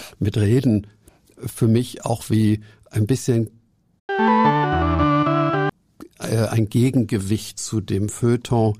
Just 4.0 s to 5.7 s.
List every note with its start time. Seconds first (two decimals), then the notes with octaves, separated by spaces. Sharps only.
4.09 G4
4.19 A3
4.27 B4
4.45 D3 A4
4.63 F#4
4.72 E2
4.81 D4
4.99 D3 D4
5.26 D3 E4
5.53 D3 G4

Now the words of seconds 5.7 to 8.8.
äh, ein Gegengewicht zu dem Feuilleton,